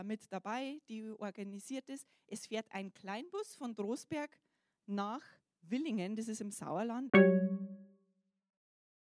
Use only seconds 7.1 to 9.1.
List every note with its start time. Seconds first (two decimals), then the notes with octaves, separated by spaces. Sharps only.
7.14 F#3 G3 C#5